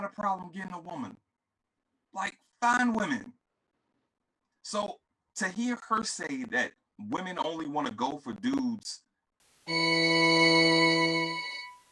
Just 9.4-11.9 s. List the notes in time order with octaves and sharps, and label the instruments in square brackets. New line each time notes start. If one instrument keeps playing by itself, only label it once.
[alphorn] E3 [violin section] B5 C#7